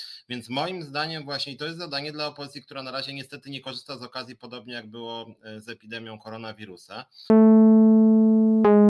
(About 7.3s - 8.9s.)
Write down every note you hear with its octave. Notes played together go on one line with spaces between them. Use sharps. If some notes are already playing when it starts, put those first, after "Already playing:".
Already playing: A3
G#3